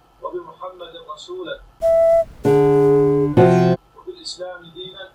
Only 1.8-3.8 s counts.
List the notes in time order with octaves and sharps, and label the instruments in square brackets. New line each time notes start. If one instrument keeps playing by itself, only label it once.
[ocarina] E5
[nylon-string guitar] D3 [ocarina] G#4
[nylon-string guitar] C3 F3 F#4